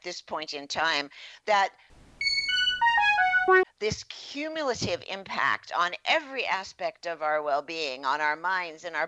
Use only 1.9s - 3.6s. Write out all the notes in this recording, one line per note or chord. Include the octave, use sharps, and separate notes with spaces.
C#7
F#6
A#5
G#5
F#5
F#4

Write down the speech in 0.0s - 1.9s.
this point in time that